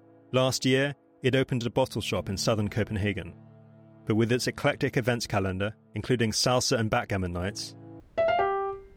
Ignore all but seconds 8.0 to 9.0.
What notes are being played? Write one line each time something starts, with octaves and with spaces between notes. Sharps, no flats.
E5
F5
G4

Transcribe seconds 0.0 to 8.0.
Last year, it opened a bottle shop in southern Copenhagen. But with its eclectic events calendar, including salsa and backgammon nights,